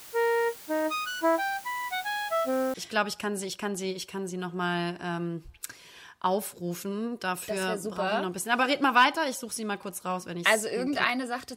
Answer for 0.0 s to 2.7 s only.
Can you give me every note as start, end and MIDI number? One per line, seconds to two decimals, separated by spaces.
0.14 0.48 70
0.69 0.86 63
0.90 1.04 87
1.06 1.19 90
1.23 1.35 64
1.38 1.56 79
1.65 1.87 83
1.91 2.00 78
2.05 2.27 80
2.31 2.43 76
2.47 2.72 60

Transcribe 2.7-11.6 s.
ich glaube, ich kann sie, ich kann sie, ich kann sie noch mal ähm, aufrufen. Dafür wär brauche super. ich noch ein bisschen. Aber red mal weiter, ich suche sie mal kurz raus, wenn ich Also irgendeine sagte